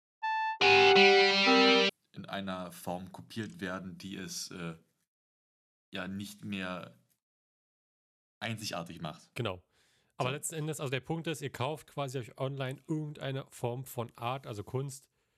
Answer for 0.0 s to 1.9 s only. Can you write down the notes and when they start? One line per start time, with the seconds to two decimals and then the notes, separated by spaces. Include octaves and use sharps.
0.23 A5
0.62 G4 A#4 F#5 G#5
0.96 G3
1.47 C4 A#4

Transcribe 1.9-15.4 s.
in einer Form kopiert werden, die es äh, ja nicht mehr einzigartig macht. Genau. Aber letzten Endes, also der Punkt ist, ihr kauft quasi euch online irgendeine Form von Art, also Kunst,